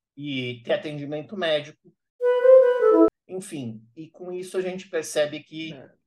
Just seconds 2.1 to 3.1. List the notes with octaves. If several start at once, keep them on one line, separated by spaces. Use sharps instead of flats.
B4
C5
B4
A4
E4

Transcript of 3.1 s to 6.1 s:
enfim. E com isso a gente percebe que é.